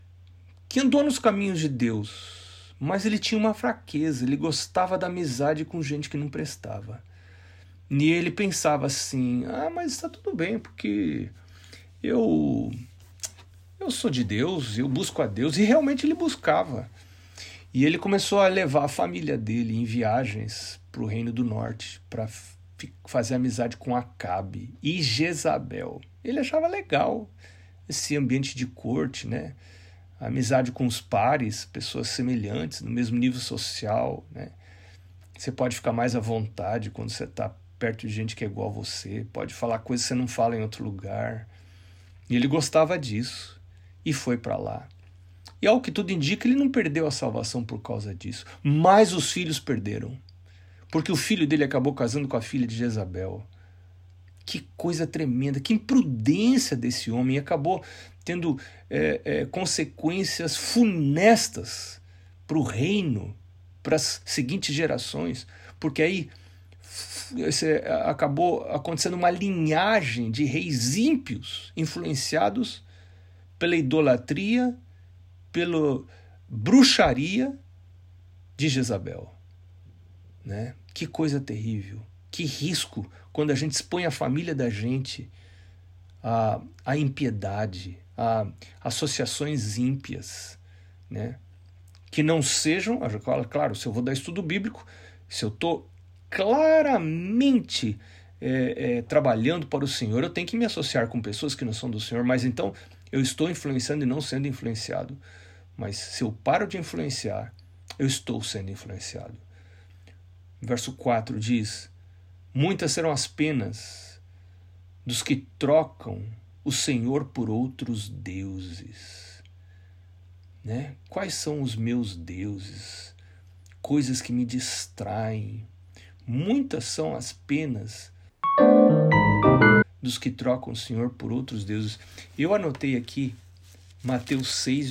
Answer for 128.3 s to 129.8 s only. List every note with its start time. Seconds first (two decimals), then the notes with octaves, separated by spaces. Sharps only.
128.44 C#6
128.58 A3 B3 D4 C5 D5
128.90 D#3
129.12 A1 G#2 A#5 B5 B6
129.43 D#2 C3 C4 D#4 G4 D6
129.61 A#2 G#3 A4 B5 F#6 C7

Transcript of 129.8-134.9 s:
dos que trocam o Senhor por outros deuses. Eu anotei aqui Mateus 6,